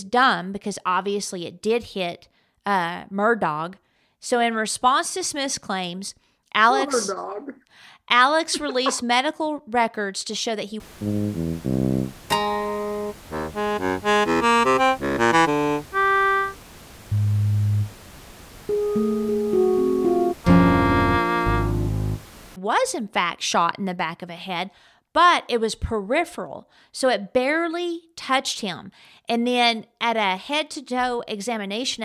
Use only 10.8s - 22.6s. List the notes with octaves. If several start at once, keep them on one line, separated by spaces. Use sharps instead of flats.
G#2
E2
C2
G#3 A#5
D#2
G#3
F#2
G#3
E2
A#3
C3
C4
C#2
A#2
E3
D3
G4
G#2
G#4
A3
G#4
F#4
C4
F4
E1 G2 F3 A#3 C#4 D4
G#1